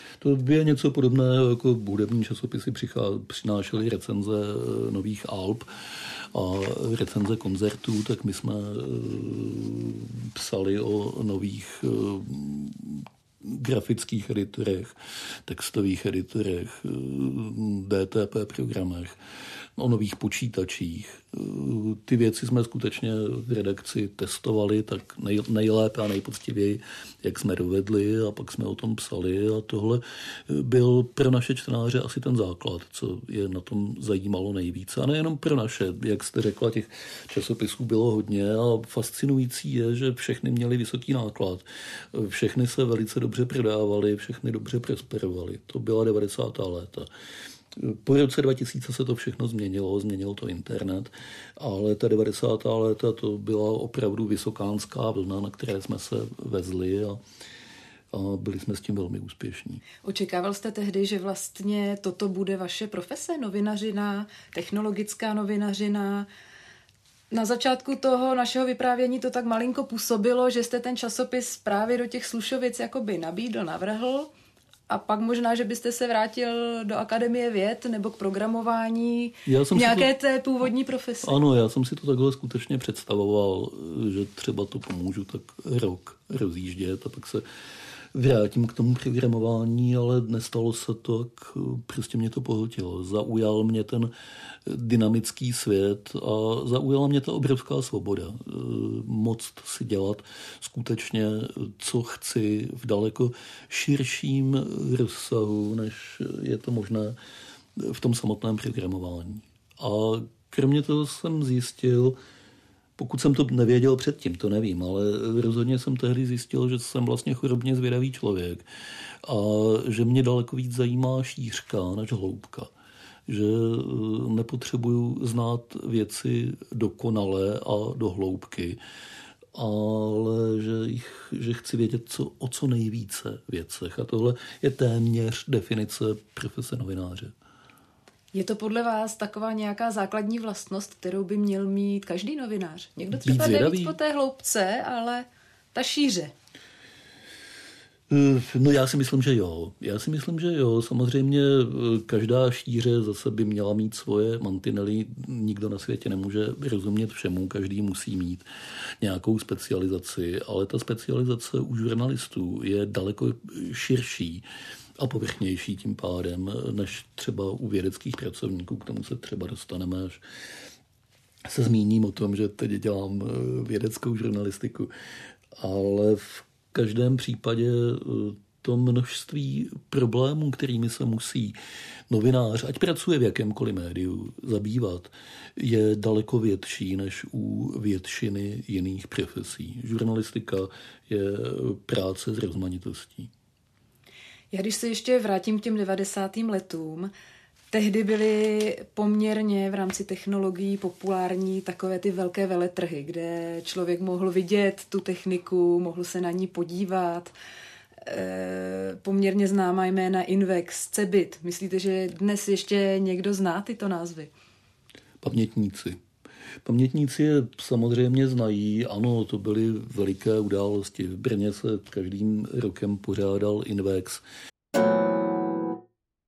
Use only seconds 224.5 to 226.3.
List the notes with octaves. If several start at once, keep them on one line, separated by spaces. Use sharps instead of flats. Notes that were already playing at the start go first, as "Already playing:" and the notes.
A#2 E3 F#3 A3 B3 C4